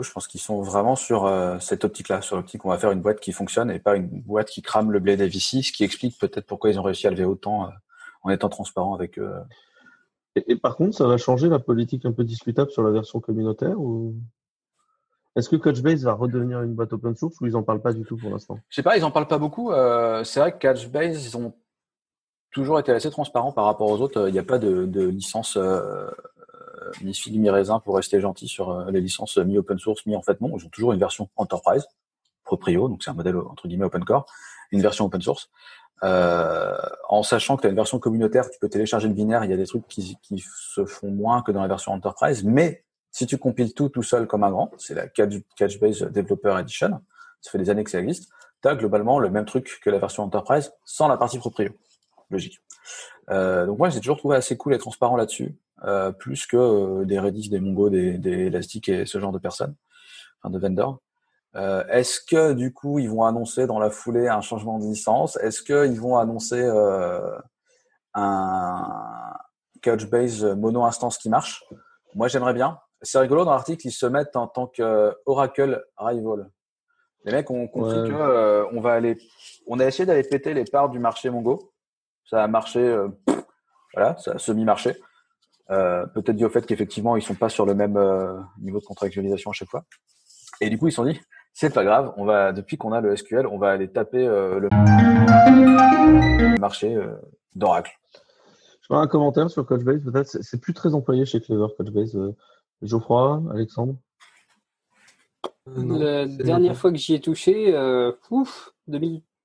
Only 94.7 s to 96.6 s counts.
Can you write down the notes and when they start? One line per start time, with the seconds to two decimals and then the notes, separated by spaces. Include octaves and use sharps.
94.71 G#2
94.86 G5
94.98 A#3
95.15 A2
95.28 F5
95.46 C4
95.67 D#6
95.78 G5
95.92 D#4
96.07 B1
96.22 B6
96.39 A#3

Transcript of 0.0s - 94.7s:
je pense qu'ils sont vraiment sur cette optique-là, sur l'optique qu'on va faire une boîte qui fonctionne et pas une boîte qui crame le blé des VC, ce qui explique peut-être pourquoi ils ont réussi à lever autant en étant transparent avec eux. Et, par contre, ça va changer la politique un peu discutable sur la version communautaire ou? Est-ce que Coachbase va redevenir une boîte open source ou ils en parlent pas du tout pour l'instant? Je sais pas, ils en parlent pas beaucoup. Euh, c'est vrai que Coachbase, ils ont toujours été assez transparents par rapport aux autres. Il n'y a pas de, de licence euh, ni fil mi raisin pour rester gentil sur euh, les licences mi open source, mi en fait non. Ils ont toujours une version enterprise, proprio, donc c'est un modèle entre guillemets open core, une version open source. Euh, en sachant que tu as une version communautaire, tu peux télécharger le binaire, il y a des trucs qui, qui se font moins que dans la version Enterprise, mais si tu compiles tout tout seul comme un grand, c'est la Catchbase Developer Edition, ça fait des années que ça existe, tu as globalement le même truc que la version Enterprise sans la partie proprio. Logique. Euh, donc moi j'ai toujours trouvé assez cool et transparent là-dessus, euh, plus que euh, des Redis, des Mongo, des, des Elastic et ce genre de personnes, enfin de vendors. Est-ce que du coup ils vont annoncer dans la foulée un changement de licence? Est-ce qu'ils vont annoncer un Couchbase mono instance qui marche? Moi j'aimerais bien. C'est rigolo dans l'article ils se mettent en tant que Oracle rival. Les mecs ont compris que on va aller, on a essayé d'aller péter les parts du marché Mongo. Ça a marché, euh, voilà, ça a semi-marché. Euh, peut-être dû au fait qu'effectivement, ils sont pas sur le même euh, niveau de contractualisation à chaque fois. Et du coup, ils se sont dit, c'est pas grave, on va, depuis qu'on a le SQL, on va aller taper le